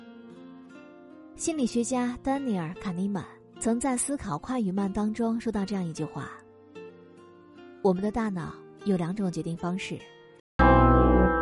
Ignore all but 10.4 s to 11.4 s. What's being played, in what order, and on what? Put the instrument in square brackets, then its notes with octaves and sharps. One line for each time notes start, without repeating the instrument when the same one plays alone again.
[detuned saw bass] B1 [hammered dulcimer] E3 C4